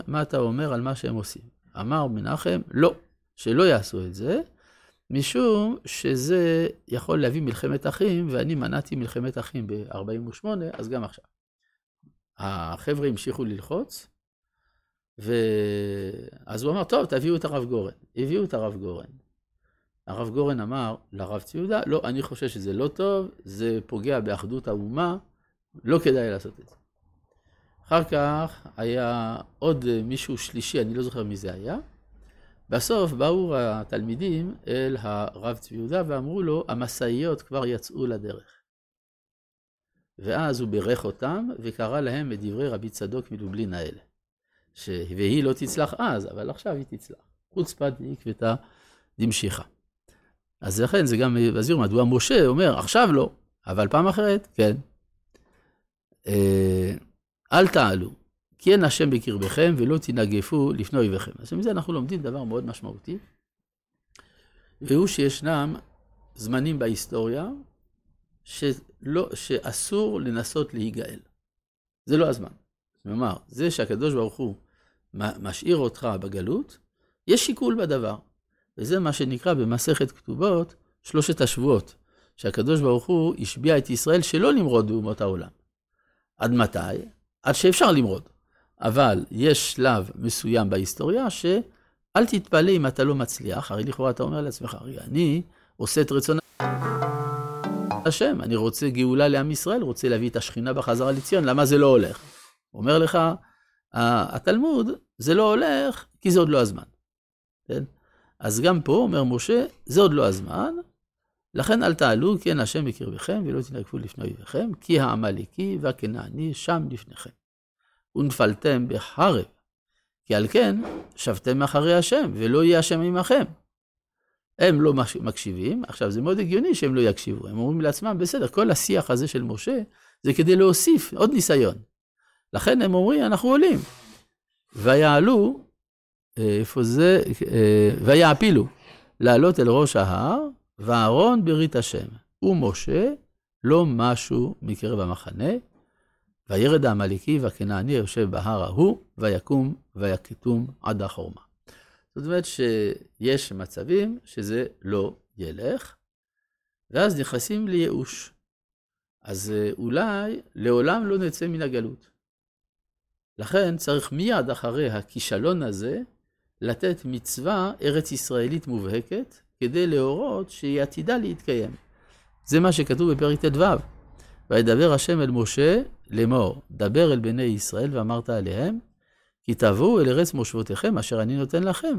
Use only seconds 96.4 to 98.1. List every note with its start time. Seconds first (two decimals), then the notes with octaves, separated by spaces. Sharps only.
96.60 C3 G3 A3 B3 C#4 F#4 G#4
96.81 E3 G#3 A#3 A4
97.02 D3 B4 F5
97.64 F#3 G#3 D4 G4
97.91 G#2 G#5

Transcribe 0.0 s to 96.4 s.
מה אתה אומר על מה שהם עושים? אמר מנחם, לא, שלא יעשו את זה, משום שזה יכול להביא מלחמת אחים, ואני מנעתי מלחמת אחים ב-48, אז גם עכשיו. החבר'ה המשיכו ללחוץ, ואז הוא אמר, טוב, תביאו את הרב גורן. הביאו את הרב גורן. הרב גורן אמר לרב ציודה, לא, אני חושב שזה לא טוב, זה פוגע באחדות האומה, לא כדאי לעשות את זה. אחר כך היה עוד מישהו שלישי, אני לא זוכר מי זה היה, בסוף באו התלמידים אל הרב צבי יהודה ואמרו לו, המשאיות כבר יצאו לדרך. ואז הוא בירך אותם וקרא להם את דברי רבי צדוק מלובלין האלה. ש... והיא לא תצלח אז, אבל עכשיו היא תצלח. חוצפה דעקבתא דמשיחא. אז לכן זה גם מזהיר מדוע משה אומר, עכשיו לא, אבל פעם אחרת, כן. אה, אל תעלו, כי אין השם בקרבכם ולא תנגפו לפני אויביכם. אז מזה אנחנו לומדים דבר מאוד משמעותי, והוא שישנם זמנים בהיסטוריה שלא, שאסור לנסות להיגאל. זה לא הזמן. כלומר, זה שהקדוש ברוך הוא משאיר אותך בגלות, יש שיקול בדבר. וזה מה שנקרא במסכת כתובות שלושת השבועות, שהקדוש ברוך הוא השביע את ישראל שלא למרוד באומות העולם. עד מתי? עד שאפשר למרוד. אבל יש שלב מסוים בהיסטוריה שאל תתפלא אם אתה לא מצליח, הרי לכאורה אתה אומר לעצמך, רגע, אני עושה את רצון